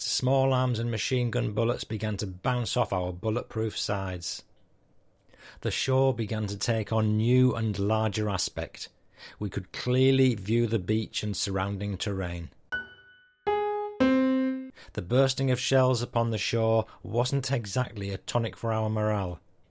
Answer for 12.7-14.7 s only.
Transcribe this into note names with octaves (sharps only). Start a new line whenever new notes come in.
F#6
G#4
C4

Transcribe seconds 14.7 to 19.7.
The bursting of shells upon the shore wasn't exactly a tonic for our morale.